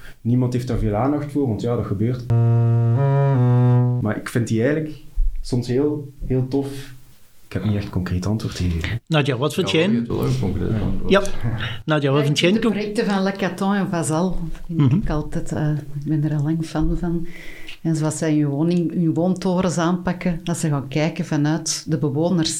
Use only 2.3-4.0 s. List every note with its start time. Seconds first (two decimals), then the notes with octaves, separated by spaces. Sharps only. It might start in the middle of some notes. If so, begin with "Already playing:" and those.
Already playing: A#2
2.97 C#3
3.36 B2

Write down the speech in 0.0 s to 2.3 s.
Niemand heeft daar veel aandacht voor, want ja, dat gebeurt.